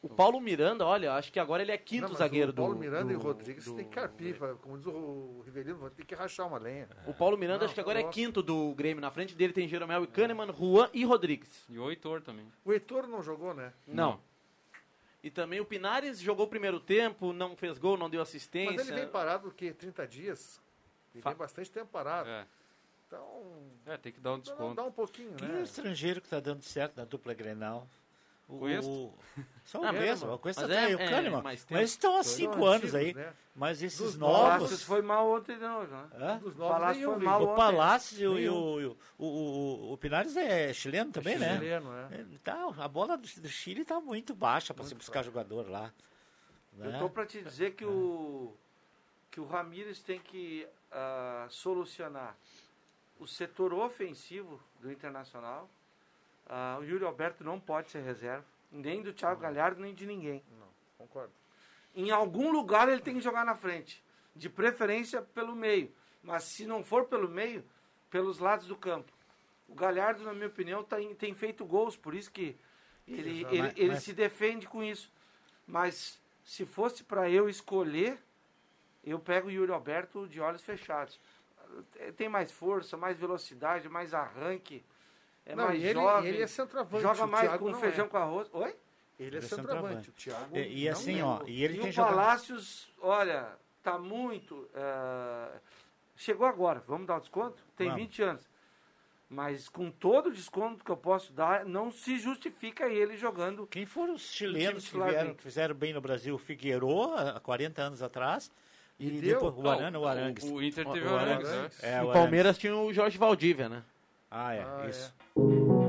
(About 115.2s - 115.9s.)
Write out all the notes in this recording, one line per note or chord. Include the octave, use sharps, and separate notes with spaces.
C3 D#3 G#3
B2 F#3 B3